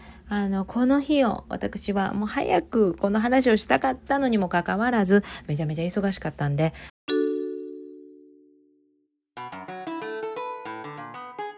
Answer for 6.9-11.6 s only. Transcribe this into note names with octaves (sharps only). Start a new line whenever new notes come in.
D4 F#4 A4
B2
F#2
F#3
E4
A3
A4
B4
A2
D3
A#2
B3
G#4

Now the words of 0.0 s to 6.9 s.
あの、この日を私はもう早くこの話をしたかったのにもかかわらず、めちゃめちゃ忙しかったんで、